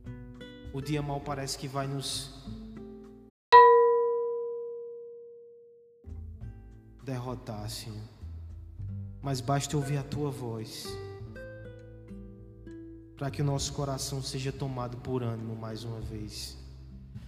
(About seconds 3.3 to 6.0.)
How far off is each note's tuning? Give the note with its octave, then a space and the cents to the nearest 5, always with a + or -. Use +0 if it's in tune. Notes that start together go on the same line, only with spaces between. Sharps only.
A#4 +20 B5 +0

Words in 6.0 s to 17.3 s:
derrotar, Senhor. Mas basta ouvir a tua voz para que o nosso coração seja tomado por ânimo mais uma vez.